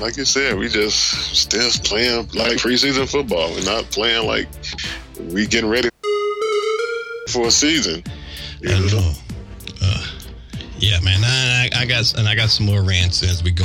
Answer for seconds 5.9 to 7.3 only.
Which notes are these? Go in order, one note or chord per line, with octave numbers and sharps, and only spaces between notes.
G#4
A4
G#4
A4
A#4